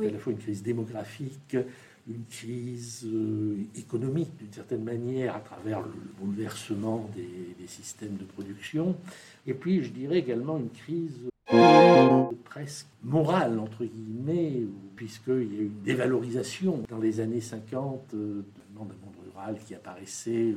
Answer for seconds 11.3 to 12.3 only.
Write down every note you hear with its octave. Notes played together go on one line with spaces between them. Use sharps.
A#2 A#3 F4 C5 G#5
F3
D#3
F3
C3
C3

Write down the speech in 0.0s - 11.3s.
est à la fois une crise démographique, une crise euh, économique d'une certaine manière à travers le bouleversement des, systèmes de production, et puis je dirais également une crise